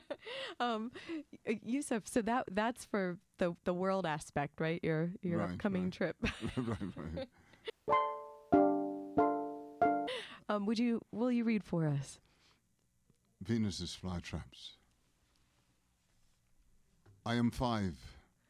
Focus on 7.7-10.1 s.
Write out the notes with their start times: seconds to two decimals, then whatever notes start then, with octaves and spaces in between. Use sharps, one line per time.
7.88 A4 D5 A5 C6
8.52 D4 G4 F5
9.17 D4 A4 F5 C6
9.82 D4 A4 F5